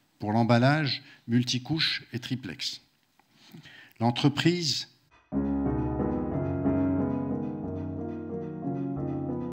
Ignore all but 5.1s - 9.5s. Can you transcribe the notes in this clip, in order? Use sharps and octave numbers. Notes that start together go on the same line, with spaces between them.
C#2 C#3 G#3 C#4
C#2 B2 G#3 D#4 F#4
F2 D#3 G#3 B3
F#2 C#3 F3
F#2 D#3 G#3 C#4
C#3 G#3 B3
D#3 G#3 B3
F#2 D#3 A#3
D#3 A#3 F4
D#3 F#3 A#3
C#3 F#3 C#4 F4
F2 C#3 F3 A#3 D#4
F3 B3